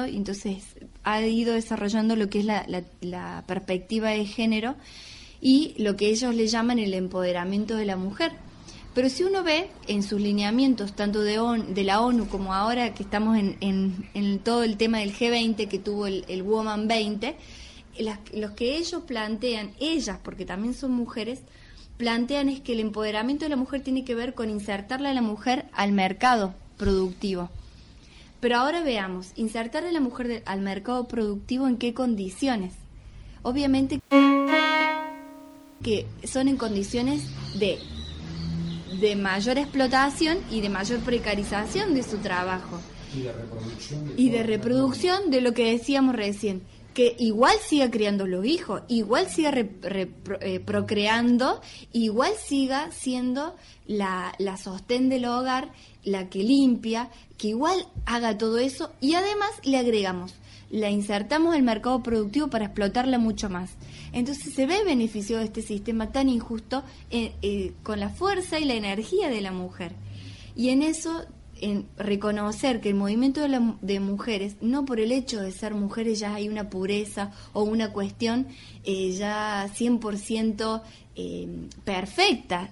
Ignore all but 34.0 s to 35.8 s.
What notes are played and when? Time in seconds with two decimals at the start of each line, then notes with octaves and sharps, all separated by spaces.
34.12 C#4
34.49 D#4